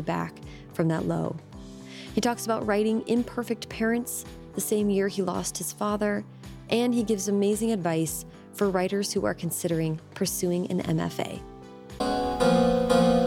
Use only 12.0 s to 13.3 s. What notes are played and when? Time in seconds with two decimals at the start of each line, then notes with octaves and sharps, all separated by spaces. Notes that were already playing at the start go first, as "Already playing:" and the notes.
Already playing: B2 G#3 C#4 F#4
12.40 A#2 F3 B3 F4
12.90 A#2 F3 B3 F4